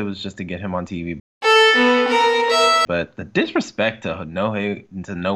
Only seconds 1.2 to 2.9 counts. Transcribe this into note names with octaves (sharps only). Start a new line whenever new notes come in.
A4
B3
A#4
E5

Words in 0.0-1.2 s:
was just to get him on TV,